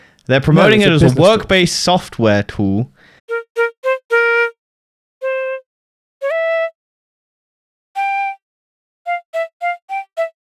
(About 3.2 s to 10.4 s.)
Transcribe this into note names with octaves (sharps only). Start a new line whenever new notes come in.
A#4
A#4
C5
A#4
C5
C#5
E5
G5
F5
E5
F5
G5
E5